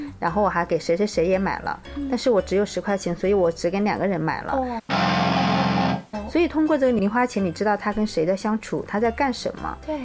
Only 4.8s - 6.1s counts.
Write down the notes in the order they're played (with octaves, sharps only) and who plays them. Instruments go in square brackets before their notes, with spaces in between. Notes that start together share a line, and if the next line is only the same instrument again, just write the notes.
[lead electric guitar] C2 F2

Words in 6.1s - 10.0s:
所以通过这个零花钱，你知道他跟谁的相处，他在干什么，对。